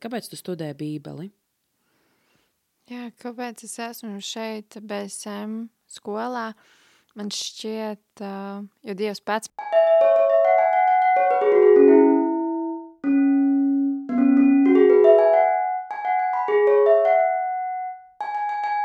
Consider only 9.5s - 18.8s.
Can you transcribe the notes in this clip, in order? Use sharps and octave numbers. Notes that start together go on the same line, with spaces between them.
G#5
E5
E5
C#5
C#5
E5
F#5
G#5
F#5
F#5
F#5
C#5
B4
G#4
F#4
G#4
C#4
E4
C#4
B3
C#4
C#4
F#4
G#4
B4
E5
G#5
F#5
G#5
F#5
G#5
B5
G#4
C#5
E5
F#5
G#5
G#5
G#5
G#5